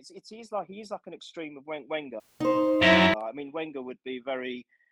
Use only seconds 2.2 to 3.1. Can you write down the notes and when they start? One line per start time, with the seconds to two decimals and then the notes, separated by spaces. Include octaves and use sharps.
2.40 D#4 C5
2.82 F#2 E4